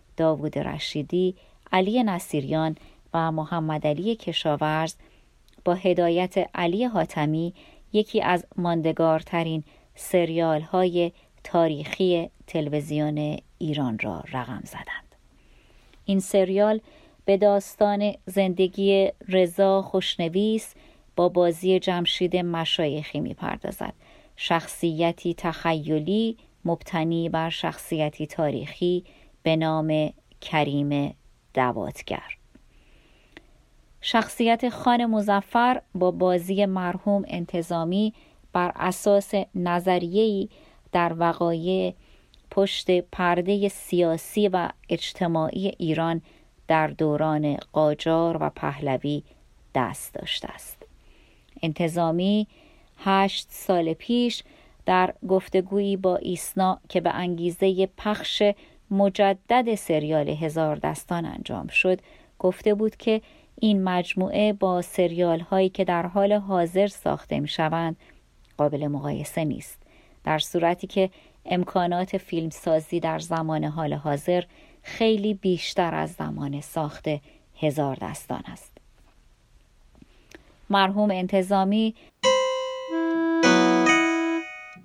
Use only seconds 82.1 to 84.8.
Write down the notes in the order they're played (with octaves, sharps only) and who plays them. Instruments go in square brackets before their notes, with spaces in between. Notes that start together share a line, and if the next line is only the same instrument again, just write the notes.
[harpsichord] C5 B5
[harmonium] E4
[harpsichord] F#3 B3 B4
D#5 F#5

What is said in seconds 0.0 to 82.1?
داوود رشیدی، علی نصیریان و محمد علی کشاورز با هدایت علی حاتمی یکی از ماندگارترین سریال های تاریخی تلویزیون ایران را رقم زدند. این سریال به داستان زندگی رضا خوشنویس با بازی جمشید مشایخی می پردازد شخصیتی تخیلی مبتنی بر شخصیتی تاریخی به نام کریم دواتگر شخصیت خان مزفر با بازی مرحوم انتظامی بر اساس نظریه‌ای در وقایع پشت پرده سیاسی و اجتماعی ایران در دوران قاجار و پهلوی دست داشته است. انتظامی هشت سال پیش در گفتگویی با ایسنا که به انگیزه پخش مجدد سریال هزار دستان انجام شد گفته بود که این مجموعه با سریال هایی که در حال حاضر ساخته می شوند قابل مقایسه نیست. در صورتی که امکانات فیلمسازی در زمان حال حاضر خیلی بیشتر از زمان ساخت هزار دستان است مرحوم انتظامی